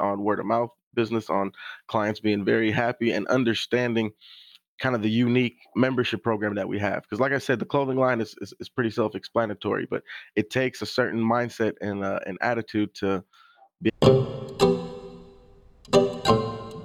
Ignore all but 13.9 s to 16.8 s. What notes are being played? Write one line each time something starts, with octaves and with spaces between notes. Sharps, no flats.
D2 A2 C3
B3 G4 G#5
B3 G4 D5
A2 F4 F5 G5